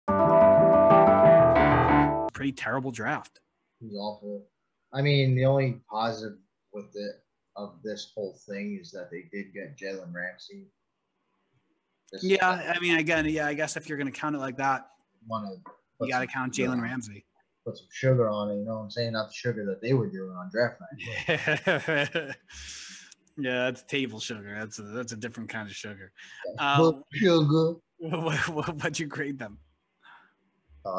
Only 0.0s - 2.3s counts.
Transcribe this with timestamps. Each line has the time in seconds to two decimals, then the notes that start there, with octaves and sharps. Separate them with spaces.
0.08 G2 D4
0.19 E4
0.25 E3 G3 B3
0.41 G2 B3
0.57 E3 G3
0.73 G2 D4
0.90 E3 G3 D4 G4
1.06 G2 E4 A4
1.22 E3 G3
1.39 E1
1.56 D2 D3
1.71 E1
1.88 D2 D3